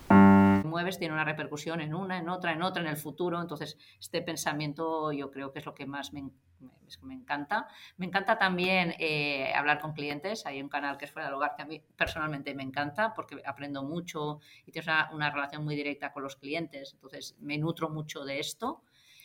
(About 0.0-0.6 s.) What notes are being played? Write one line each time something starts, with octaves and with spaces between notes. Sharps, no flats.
G2